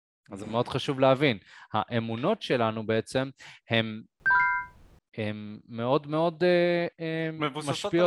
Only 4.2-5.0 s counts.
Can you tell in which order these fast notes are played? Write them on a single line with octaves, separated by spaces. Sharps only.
G6 B5 F6 C7